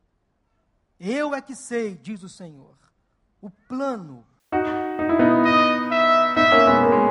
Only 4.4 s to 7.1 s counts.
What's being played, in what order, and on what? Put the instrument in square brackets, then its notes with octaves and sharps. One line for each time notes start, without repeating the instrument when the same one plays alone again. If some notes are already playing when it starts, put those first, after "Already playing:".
[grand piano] D#4 F#4
D#4
E4
B3 D#4
[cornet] D#5
E5
[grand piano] B3 D#4 [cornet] E5
[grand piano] A#3 C#4
G#3 B3
A#3
G#3